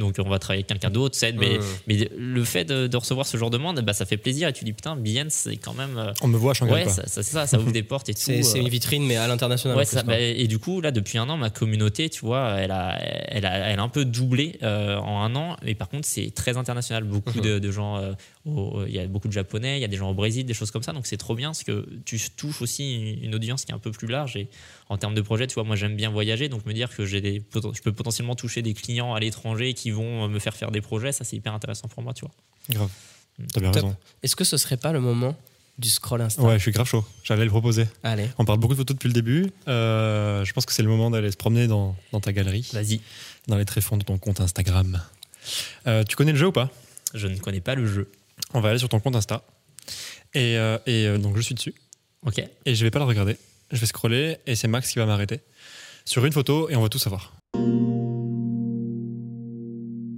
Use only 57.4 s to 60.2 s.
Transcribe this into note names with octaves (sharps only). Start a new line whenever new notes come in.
B2 G3 A#3 F4 A#4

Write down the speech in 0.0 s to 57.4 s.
donc on va travailler avec quelqu'un d'autre. sais, Mais, mais le fait de, de recevoir ce genre de demande, bah, ça fait plaisir et tu dis putain, Bien, c'est quand même. euh, On me voit à Shanghai. ouais, quoi. ça, ça, c'est ça, ça ouvre des portes et tout. C'est euh, une vitrine, mais à l'international. Ouais, bah, et du coup, là, depuis un an, ma communauté, tu vois, elle a, elle a, elle a un peu doublé euh, en un an. Mais par contre, c'est très international. Beaucoup Mhm. de, de gens, euh, il y a beaucoup de Japonais, il y a des gens au Brésil, des choses comme ça. Donc c'est trop bien parce que tu touches aussi une audience qui est un peu plus large. Et en termes de projet, tu vois, moi j'aime bien voyager. Donc me dire que j'ai des, je peux potentiellement toucher des clients à l'étranger qui vont me faire faire des projets, ça c'est hyper intéressant pour moi, tu vois. Grave. T'as bien Top. raison. Est-ce que ce serait pas le moment du scroll Insta Ouais, je suis grave chaud. J'allais le proposer. Allez. On parle beaucoup de photos depuis le début. Euh, je pense que c'est le moment d'aller se promener dans, dans ta galerie, Vas-y. dans les tréfonds de ton compte Instagram. Euh, tu connais le jeu ou pas? Je ne connais pas le jeu. On va aller sur ton compte Insta. Et, euh, et, euh, donc je suis dessus. Ok. Et je vais pas le regarder. Je vais scroller et c'est Max qui va m'arrêter sur une photo et on va tout savoir.